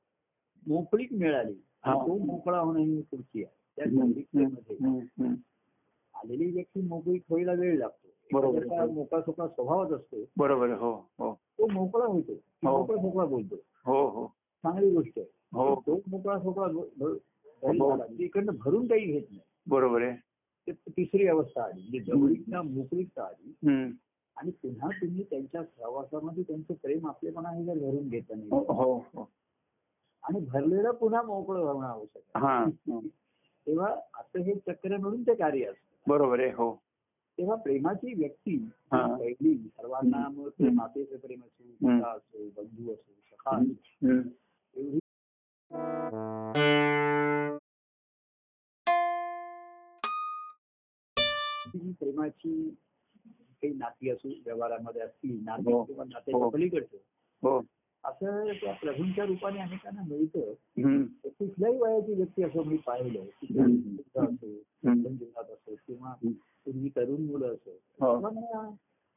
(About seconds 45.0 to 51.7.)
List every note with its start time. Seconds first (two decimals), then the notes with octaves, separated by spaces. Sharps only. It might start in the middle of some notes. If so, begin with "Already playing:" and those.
45.71 D#3 B3 E4
46.11 A2
46.55 D3 A4
48.87 F4
50.04 D#6
51.17 D5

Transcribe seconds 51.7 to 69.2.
जी प्रेमाची काही नाती असो व्यवहारामध्ये असतील नाती हो. किंवा नात्याच्या हो. पलीकडचं हो असं त्या प्रभूंच्या रूपाने अनेकांना मिळतं. कुठल्याही वयाची व्यक्ती असो मी पाहिलं असो जीवनात असो किंवा. तुम्ही तरुण मुलं असो हो.